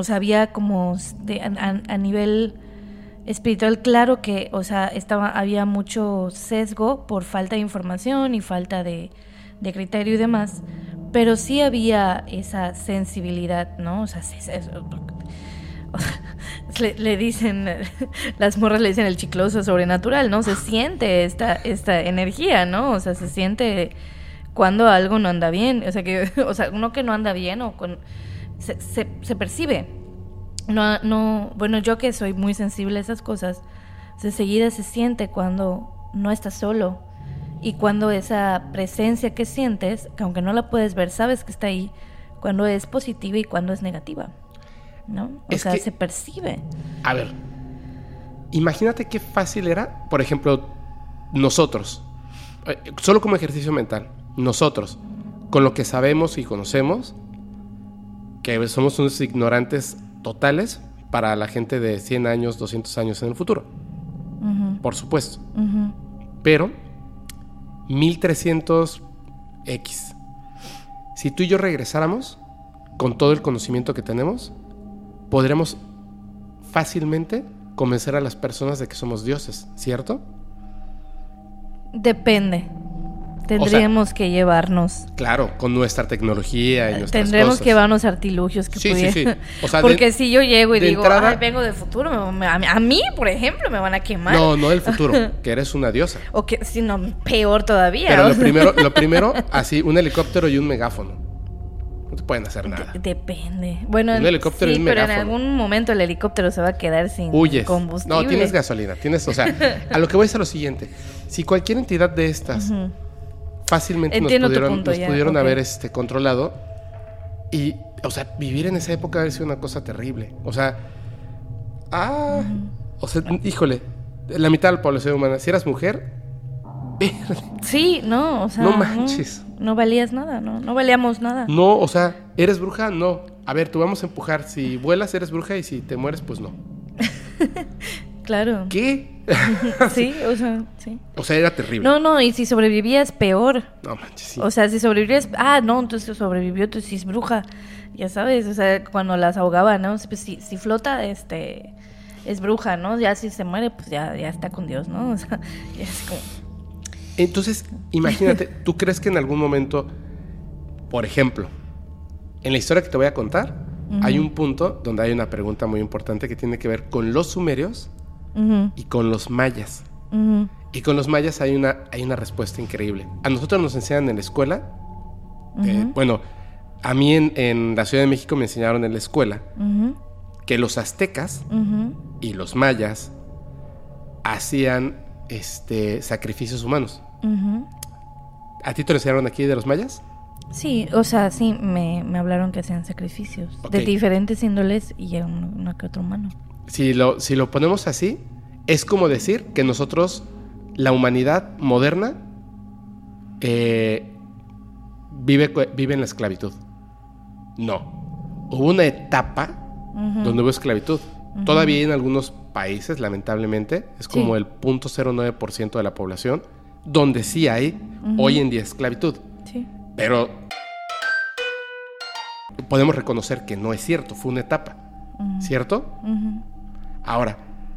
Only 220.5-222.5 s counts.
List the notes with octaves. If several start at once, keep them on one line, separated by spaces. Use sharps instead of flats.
F5
E5
G6
B4
F5
A#5